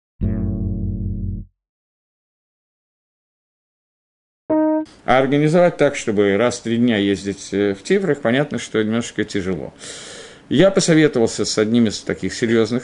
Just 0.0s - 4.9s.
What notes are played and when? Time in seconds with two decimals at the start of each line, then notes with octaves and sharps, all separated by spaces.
0.21 F1 F#2 A2
4.50 D#4